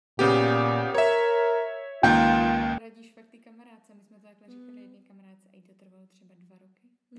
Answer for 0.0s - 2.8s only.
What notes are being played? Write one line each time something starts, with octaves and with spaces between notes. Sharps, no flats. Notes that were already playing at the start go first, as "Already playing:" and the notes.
A#2 C#3 B3 G4
A#4 C#5 E5
C#2 D#3 A#3 F4 G5